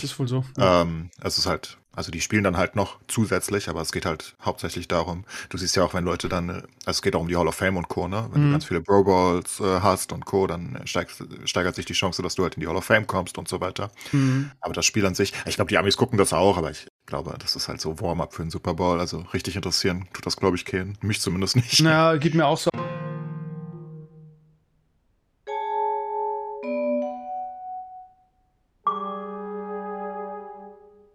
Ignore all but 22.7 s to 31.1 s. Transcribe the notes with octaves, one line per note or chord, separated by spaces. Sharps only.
A#2 D#3 F3
G#4 C#5 G#5 A5
B3 D5
F#5
G3 G#4 D6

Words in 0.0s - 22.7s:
ist wohl so. Ähm, es ist halt, also die spielen dann halt noch zusätzlich, aber es geht halt hauptsächlich darum, du siehst ja auch, wenn Leute dann, also es geht auch um die Hall of Fame und Co., ne? Wenn Mhm. du ganz viele Pro Bowls äh, hast und Co., dann steigst, steigert sich die Chance, dass du halt in die Hall of Fame kommst und so weiter. Mhm. Aber das Spiel an sich, ich glaube, die Amis gucken das auch, aber ich glaube, das ist halt so Warm-up für den Super Bowl. Also richtig interessieren tut das, glaube ich, keinen. Mich zumindest nicht. Ja, geht mir auch so.